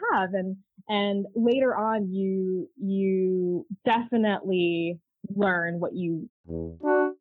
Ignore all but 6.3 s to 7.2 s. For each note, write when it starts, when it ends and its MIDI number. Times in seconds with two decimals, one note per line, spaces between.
6.48 6.70 40
6.83 7.05 62
6.83 7.07 66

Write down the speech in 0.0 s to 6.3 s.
have. And, and later on, you, you definitely learn what you